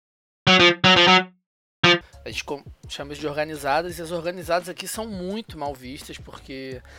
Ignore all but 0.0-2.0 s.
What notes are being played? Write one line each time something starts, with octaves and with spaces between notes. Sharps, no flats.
F#3
F3
F#3
F3
F#3
F3